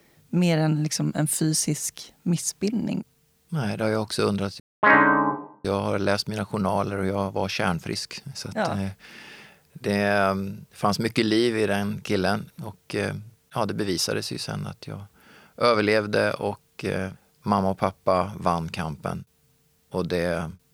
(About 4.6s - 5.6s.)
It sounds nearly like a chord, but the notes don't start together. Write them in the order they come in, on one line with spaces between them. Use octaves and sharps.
G#3 C#4 D#4 D3